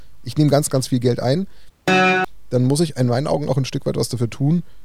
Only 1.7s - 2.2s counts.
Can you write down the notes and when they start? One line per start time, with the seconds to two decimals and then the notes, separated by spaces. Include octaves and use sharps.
1.88 F#3